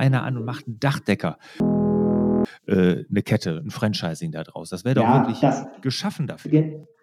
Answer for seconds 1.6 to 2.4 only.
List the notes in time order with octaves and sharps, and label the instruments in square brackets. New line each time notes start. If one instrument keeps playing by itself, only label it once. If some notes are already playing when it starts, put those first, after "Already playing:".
Already playing: [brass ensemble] E2 B2 G#3